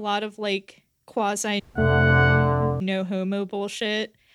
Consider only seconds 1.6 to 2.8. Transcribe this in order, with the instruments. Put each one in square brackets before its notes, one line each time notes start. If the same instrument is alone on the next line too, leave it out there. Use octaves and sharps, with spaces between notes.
[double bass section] F1 [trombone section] D3 [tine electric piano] A3 [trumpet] F#5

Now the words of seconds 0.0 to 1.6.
lot of like quasi